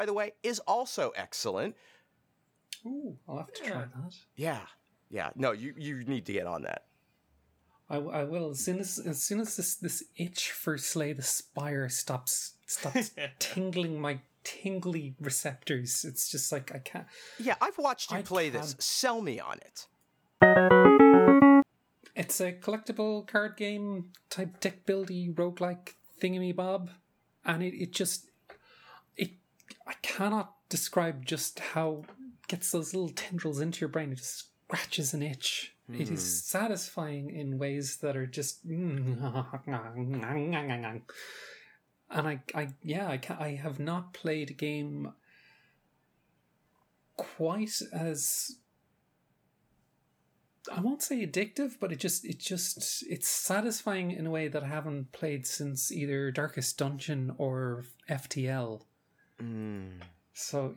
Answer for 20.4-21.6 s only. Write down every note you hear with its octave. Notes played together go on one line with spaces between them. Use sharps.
F#3 D#5
F#3 C#5
F#3 B4
C#4 G#4
C#4 A4
F#3
C#4
C#4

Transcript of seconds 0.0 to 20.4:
by the way, is also excellent. Ooh, I'll have to try that. Yeah, yeah. No, you you need to get on that. I, I will as soon as as soon as this this itch for Slay the Spire stops stops tingling my tingly receptors. It's just like I can't. Yeah, I've watched you I play this. can't- Sell me on it.